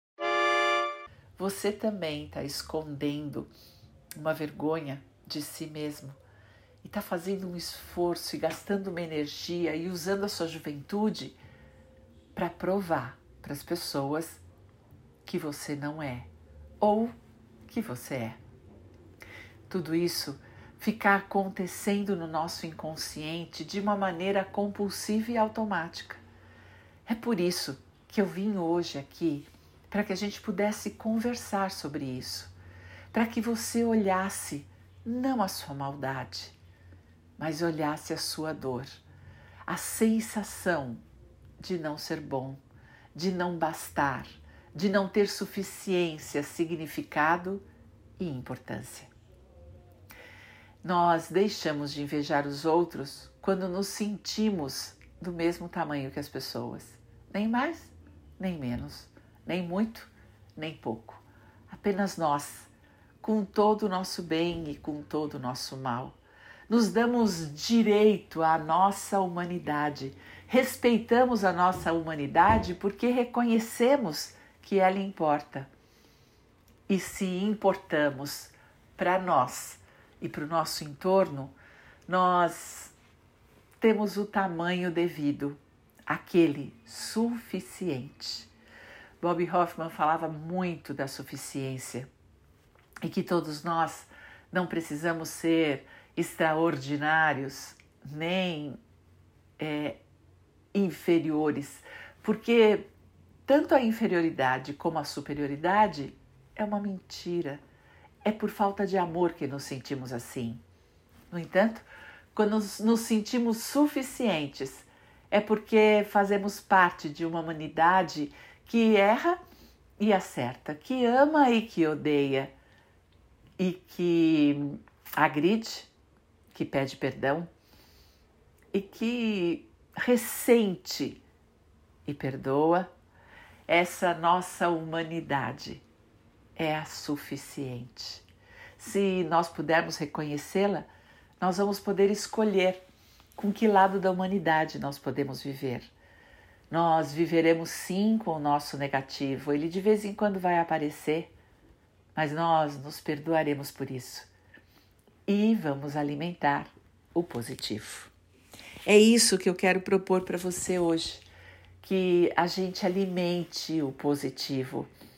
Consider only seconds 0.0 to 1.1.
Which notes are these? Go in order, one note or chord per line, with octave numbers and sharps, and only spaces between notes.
F4 G#4 D5 D6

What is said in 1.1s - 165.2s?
você também está escondendo uma vergonha de si mesmo e está fazendo um esforço e gastando uma energia e usando a sua juventude para provar para as pessoas que você não é ou que você é. Tudo isso fica acontecendo no nosso inconsciente de uma maneira compulsiva e automática. É por isso que eu vim hoje aqui para que a gente pudesse conversar sobre isso, para que você olhasse não a sua maldade, mas olhasse a sua dor, a sensação de não ser bom, de não bastar, de não ter suficiência, significado e importância. Nós deixamos de invejar os outros quando nos sentimos do mesmo tamanho que as pessoas nem mais, nem menos, nem muito, nem pouco. Apenas nós, com todo o nosso bem e com todo o nosso mal. Nos damos direito à nossa humanidade, respeitamos a nossa humanidade porque reconhecemos que ela importa. E se importamos para nós e para o nosso entorno, nós temos o tamanho devido aquele suficiente. Bob Hoffman falava muito da suficiência e que todos nós não precisamos ser extraordinários nem é, inferiores, porque tanto a inferioridade como a superioridade é uma mentira. É por falta de amor que nos sentimos assim. No entanto, quando nos sentimos suficientes, é porque fazemos parte de uma humanidade que erra e acerta, que ama e que odeia, e que agride, que pede perdão e que ressente e perdoa. Essa nossa humanidade é a suficiente. Se nós pudermos reconhecê-la, nós vamos poder escolher com que lado da humanidade nós podemos viver. Nós viveremos sim com o nosso negativo, ele de vez em quando vai aparecer, mas nós nos perdoaremos por isso e vamos alimentar o positivo. É isso que eu quero propor para você hoje, que a gente alimente o positivo,